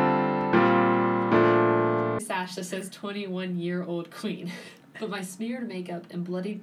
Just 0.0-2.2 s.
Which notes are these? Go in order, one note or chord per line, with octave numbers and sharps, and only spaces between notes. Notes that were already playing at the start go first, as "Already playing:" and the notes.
Already playing: D3 G3 C4 F4 A4
A#2 G3 C4 F4
A#2 F3 A3 D4